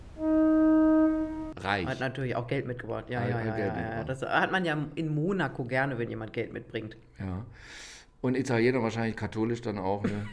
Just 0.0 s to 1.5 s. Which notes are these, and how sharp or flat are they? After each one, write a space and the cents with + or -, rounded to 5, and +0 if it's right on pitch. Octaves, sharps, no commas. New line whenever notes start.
D#4 +15